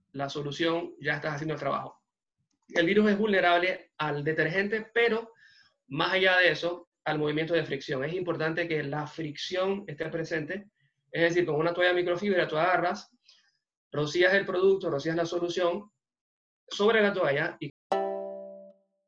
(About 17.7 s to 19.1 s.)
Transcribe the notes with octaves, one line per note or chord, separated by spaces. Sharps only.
G3 E4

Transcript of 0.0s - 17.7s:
la solución ya estás haciendo el trabajo. El virus es vulnerable al detergente, pero más allá de eso, al movimiento de fricción. Es importante que la fricción esté presente, es decir, con una toalla microfibra tú agarras, rocías el producto, rocías la solución sobre la toalla y